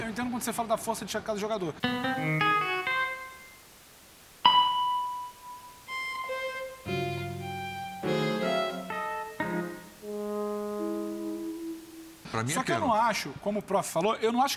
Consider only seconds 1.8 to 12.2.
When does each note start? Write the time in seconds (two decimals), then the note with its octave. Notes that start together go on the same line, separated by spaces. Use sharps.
1.84 B3
2.04 C4
2.18 D#3
2.41 G#4
2.61 F#4
2.87 C5
4.46 B5
5.89 C6
6.27 C5
6.86 G2 C#3 F#3 F4
7.41 G5
8.03 D#3 F#3 A3 E4 F#4 G#4 C5 C#5
8.43 F#3 C4 E5 F5 E6 F6
8.90 A4 D#5
9.40 F3 G#3 D#4
10.02 G#3
10.79 E4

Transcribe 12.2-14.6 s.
Pra mim Só é que eu não acho, como o prof falou, eu não acho